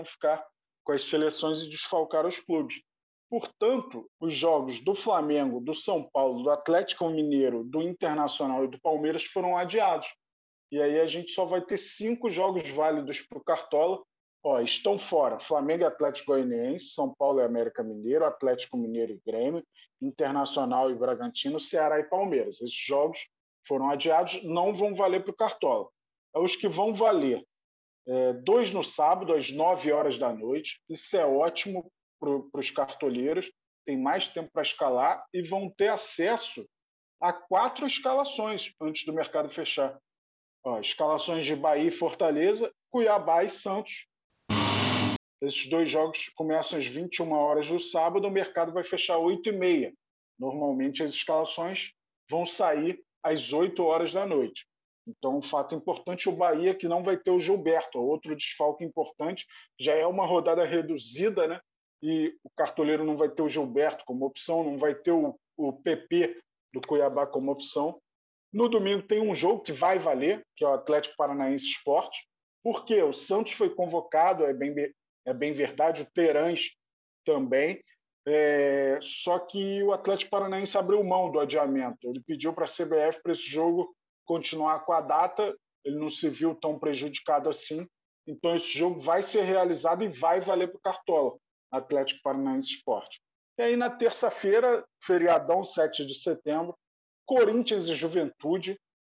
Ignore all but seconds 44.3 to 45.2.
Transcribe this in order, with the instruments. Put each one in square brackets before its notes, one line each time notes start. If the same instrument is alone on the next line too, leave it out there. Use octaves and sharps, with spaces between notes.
[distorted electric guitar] G#2 D3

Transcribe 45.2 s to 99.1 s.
Esses dois jogos começam às 21 horas do sábado, o mercado vai fechar às 8h30. Normalmente as escalações vão sair às 8 horas da noite. Então, um fato importante, o Bahia que não vai ter o Gilberto, outro desfalque importante, já é uma rodada reduzida, né? E o cartoleiro não vai ter o Gilberto como opção, não vai ter o, o PP do Cuiabá como opção. No domingo tem um jogo que vai valer, que é o Atlético Paranaense Esporte, porque o Santos foi convocado, é bem, é bem verdade, o Terãs também, é, só que o Atlético Paranaense abriu mão do adiamento. Ele pediu para a CBF para esse jogo continuar com a data, ele não se viu tão prejudicado assim. Então, esse jogo vai ser realizado e vai valer para o Cartola, Atlético Paranaense Esporte. E aí, na terça-feira, feriadão, 7 de setembro, Corinthians e Juventude,